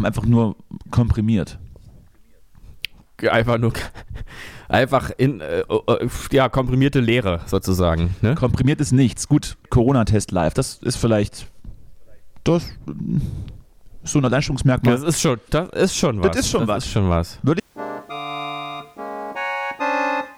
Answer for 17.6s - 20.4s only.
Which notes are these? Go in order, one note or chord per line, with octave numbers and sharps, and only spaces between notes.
C3 G#3 A#3 D4
D3 F5 D6 D#6
G#3 A#3 C#4
C#5 F#5 G#5 A#5
C#4 D4 C5 A5 D#6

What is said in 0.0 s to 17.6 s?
haben einfach nur komprimiert. einfach nur einfach in äh, äh, ja komprimierte Lehre sozusagen. Ne? Komprimiert ist nichts. Gut, Corona-Test live. Das ist vielleicht das ist so ein Alleinstellungsmerkmal. Das ist schon, das ist schon was. Das ist schon was. ist schon was. würde